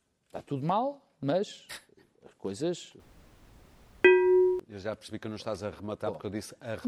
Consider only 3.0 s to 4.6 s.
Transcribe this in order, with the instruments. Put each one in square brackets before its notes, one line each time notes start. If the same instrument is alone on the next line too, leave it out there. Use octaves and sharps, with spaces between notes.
[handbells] F#4